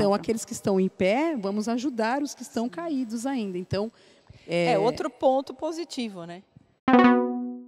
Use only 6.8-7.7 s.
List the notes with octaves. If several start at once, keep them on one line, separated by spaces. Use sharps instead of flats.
C4
B3
F#4
B3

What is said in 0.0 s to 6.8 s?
então, aqueles que estão em pé, vamos ajudar os que estão caídos ainda. Então, É, outro ponto positivo, né?